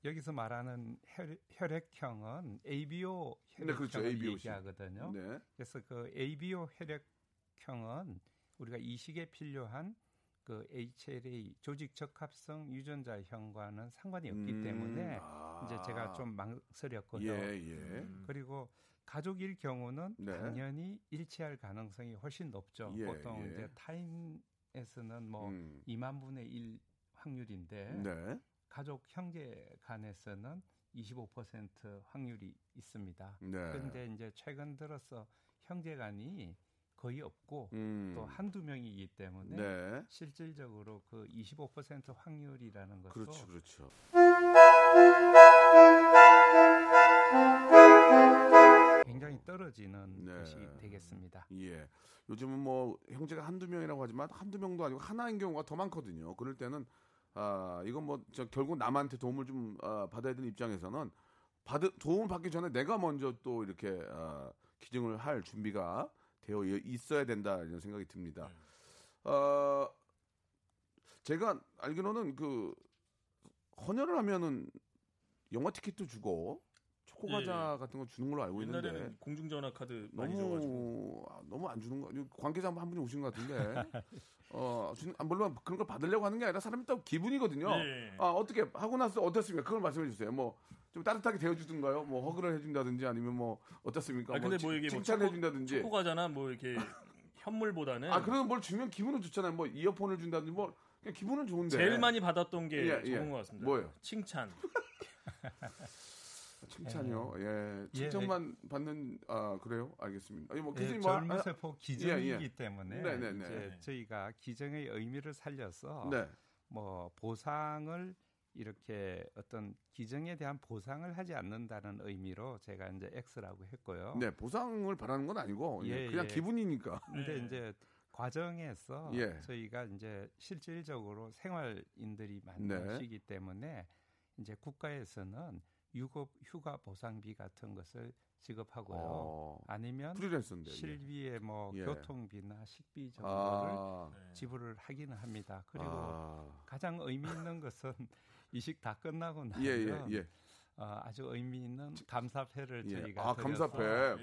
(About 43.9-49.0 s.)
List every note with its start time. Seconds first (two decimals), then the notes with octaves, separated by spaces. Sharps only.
44.15 F4
44.55 B4 E5 G#5
44.94 F4
45.33 B4 E5 G#5
45.73 E4
46.13 B4 F5 A5
46.53 E4
46.92 B4 F5 A5
47.33 C4
47.71 E4 G#4 B4
48.11 C4
48.51 E4 G#4 B4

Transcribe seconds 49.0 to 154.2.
굉장히 떨어지는 네. 것이 되겠습니다. 예. 요즘은 뭐 형제가 한두 명이라고 하지만 한두 명도 아니고 하나인 경우가 더 많거든요. 그럴 때는 아, 이건 뭐 저 결국 남한테 도움을 좀 아, 받아야 되는 입장에서는 받 도움을 받기 전에 내가 먼저 또 이렇게 아, 기증을 할 준비가 되어 있어야 된다 이런 생각이 듭니다. 어, 제가 알기로는 그 헌혈을 하면은 영화 티켓도 주고 초코 예, 과자 같은 거 주는 걸로 알고 있는데 옛날에는 공중전화 카드 많이 너무 아, 너무 안 주는 거 관계자 한 분이 오신 것 같은데 어 주는 아, 물론 그런 걸 받으려고 하는 게 아니라 사람이 또 기분이거든요. 네. 아 어떻게 하고 나서 어떻습니까? 그걸 말씀해 주세요. 뭐 좀 따뜻하게 데워주든가요? 뭐 허그를 해준다든지 아니면 뭐 어떻습니까? 아 근데 치- 뭐 이게 뭐 칭찬해 초코- 준다든지. 초코 과자나 뭐 이렇게 현물보다는 아 그런 뭘 주면 기분은 좋잖아요. 뭐 이어폰을 준다든지 뭐 기분은 좋은데. 제일 많이 받았던 게 예, 예. 좋은 것 같습니다. 뭐예요? 칭찬. 칭찬이요. 예, 칭찬만 받는 아 그래요? 알겠습니다. 아니 뭐 예, 교수님 뭐 아, 젊은세포 기증이기 예, 예. 때문에 네네네. 이제 저희가 기증의 의미를 살려서 네. 뭐 보상을 이렇게 어떤 기증에 대한 보상을 하지 않는다는 의미로 제가 이제 X라고 했고요. 네, 보상을 바라는 건 아니고 예, 예, 그냥 예. 기분이니까. 근데 이제 과정에서 예. 저희가 이제 실질적으로 생활인들이 네. 많으시기 때문에 이제 국가에서는 유급 휴가 보상비 같은 것을 지급하고요. 어, 아니면 프리랜서인데. 예. 실비의 뭐 예. 교통비나 식비 정도를 아, 지불을 하기는 합니다. 그리고 아. 가장 의미 있는 것은 이식 다 끝나고 나면 예, 예, 예. 어, 아주 의미 있는 감사패를 예. 저희가 아, 드려서 감사패.